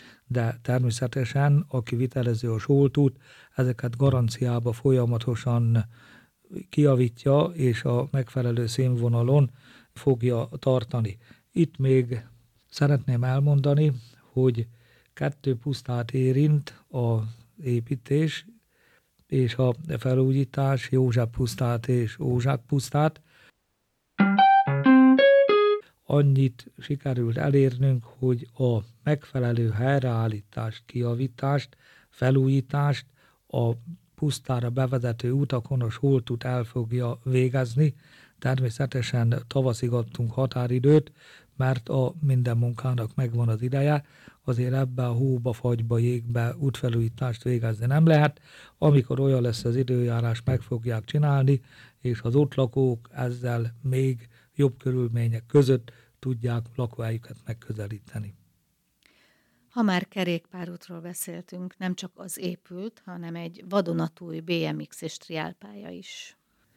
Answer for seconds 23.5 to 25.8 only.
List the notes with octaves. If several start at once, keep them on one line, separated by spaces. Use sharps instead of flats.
G3
G5
C#3
C4
C#5
G#4